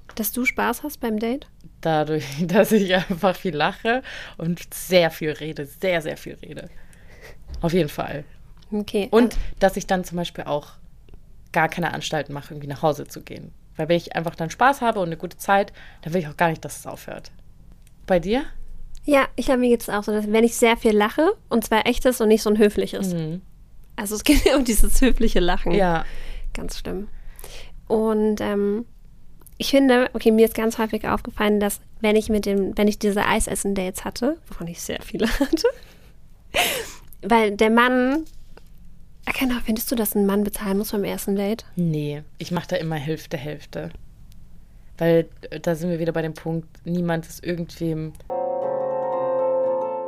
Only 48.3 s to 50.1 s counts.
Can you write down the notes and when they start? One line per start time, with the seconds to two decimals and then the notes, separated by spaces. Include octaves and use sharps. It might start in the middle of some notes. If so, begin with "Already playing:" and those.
Already playing: A#2 F#3 C4 C5
48.62 C#3 A3 C4
48.80 F#4
48.91 A4
49.02 A#4
49.12 C3 F3 C4 C5
49.39 A4
49.63 A#2 F3 A#3
49.81 A4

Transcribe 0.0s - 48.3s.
Dass du Spaß hast beim Date? Dadurch, dass ich einfach viel lache und sehr viel rede, sehr, sehr viel rede. Auf jeden Fall. Okay. Und dass ich dann zum Beispiel auch gar keine Anstalten mache, irgendwie nach Hause zu gehen. Weil wenn ich einfach dann Spaß habe und eine gute Zeit, dann will ich auch gar nicht, dass es aufhört. Bei dir? ja, ich habe mir jetzt auch so, dass wenn ich sehr viel lache, und zwar echtes und nicht so ein höfliches. Also es geht ja um dieses höfliche Lachen. Ja. Ganz schlimm. Und ähm, ich finde, okay, mir ist ganz häufig aufgefallen, dass wenn ich mit dem, wenn ich diese Eisessen-Dates hatte, wovon ich sehr viele hatte, weil der Mann, genau, findest du, dass ein Mann bezahlen muss beim ersten Date? Nee, ich mache da immer Hälfte, Hälfte. Weil äh, da sind wir wieder bei dem Punkt, niemand ist irgendwem